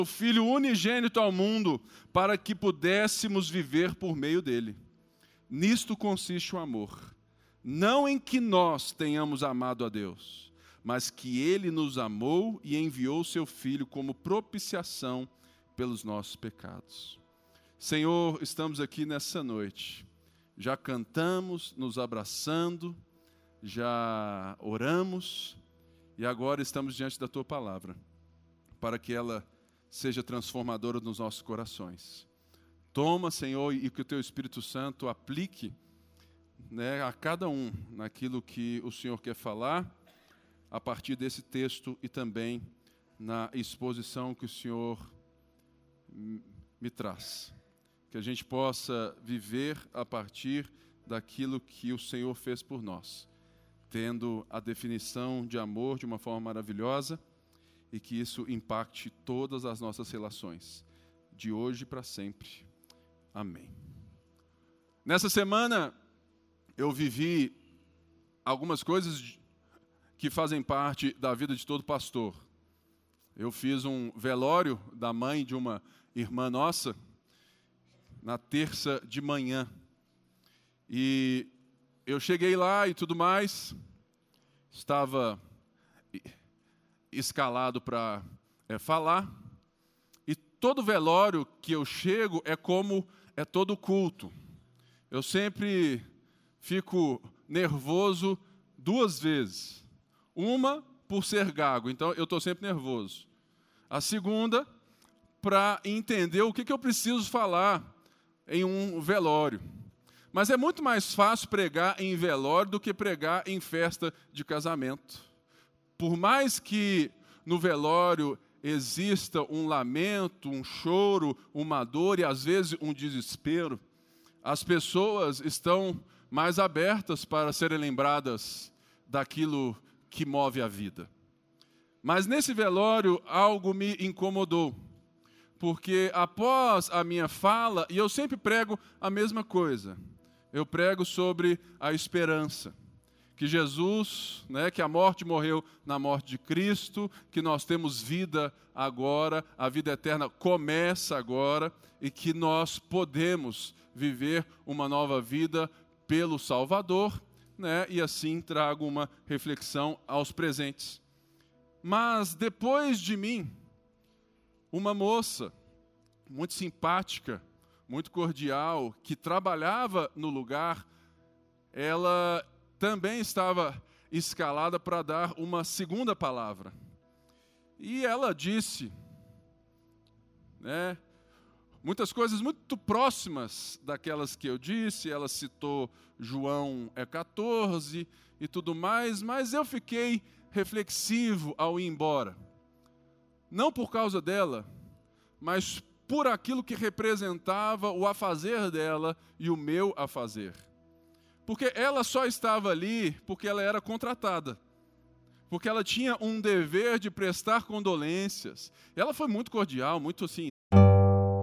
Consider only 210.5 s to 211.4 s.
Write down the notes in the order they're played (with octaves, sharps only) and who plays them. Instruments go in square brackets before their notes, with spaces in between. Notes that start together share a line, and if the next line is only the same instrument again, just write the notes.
[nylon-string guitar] G2 D5